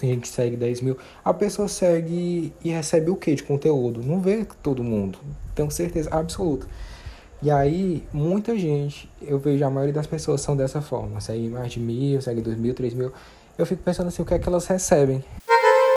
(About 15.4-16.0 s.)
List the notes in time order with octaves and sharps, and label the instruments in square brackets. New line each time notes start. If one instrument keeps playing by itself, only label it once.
[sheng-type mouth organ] A#4 C5
[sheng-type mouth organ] A4 B4 [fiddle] C5